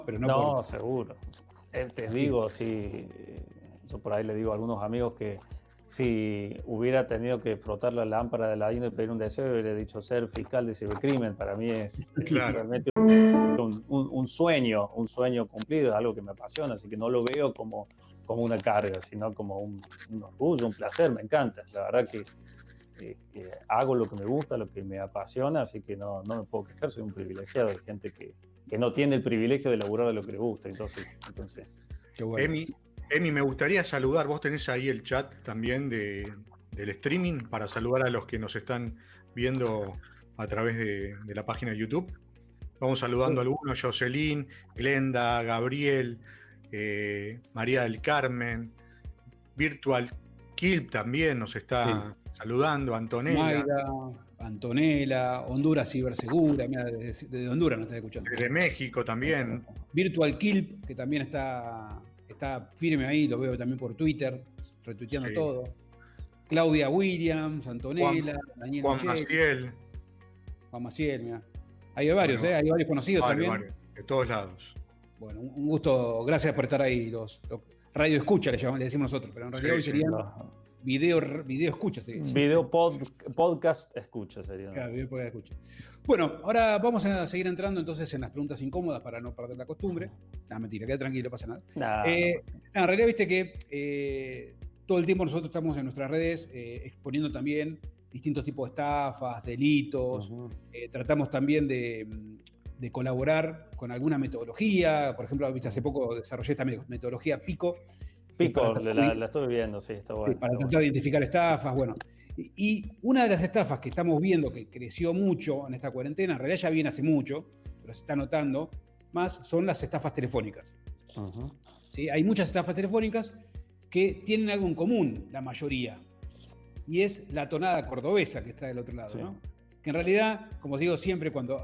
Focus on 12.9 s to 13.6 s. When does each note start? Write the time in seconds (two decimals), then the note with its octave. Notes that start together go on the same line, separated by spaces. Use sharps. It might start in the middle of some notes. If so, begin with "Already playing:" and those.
12.96 A3
13.33 D4